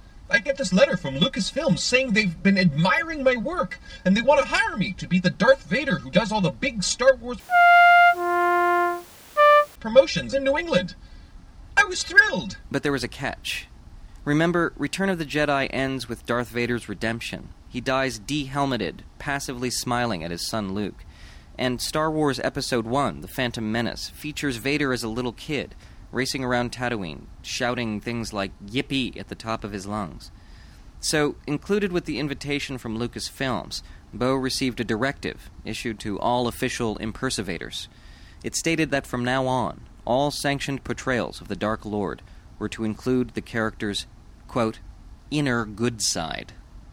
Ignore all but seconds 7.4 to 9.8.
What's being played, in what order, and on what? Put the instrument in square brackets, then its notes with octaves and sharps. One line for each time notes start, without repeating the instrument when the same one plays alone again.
[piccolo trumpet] F5
F4
D5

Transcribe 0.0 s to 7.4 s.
I get this letter from Lucasfilm saying they've been admiring my work and they want to hire me to be the Darth Vader who does all the big Star Wars